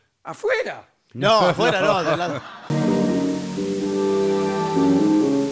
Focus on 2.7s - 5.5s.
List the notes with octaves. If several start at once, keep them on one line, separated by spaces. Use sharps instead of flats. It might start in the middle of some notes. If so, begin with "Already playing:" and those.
Already playing: D3 F#3 A#3 D#4
G2
G2
F#2
G2
G2 E3 A3 D4 G4
F#2
G#2
C#3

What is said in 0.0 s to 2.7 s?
¿Afuera? No, afuera no, del lado,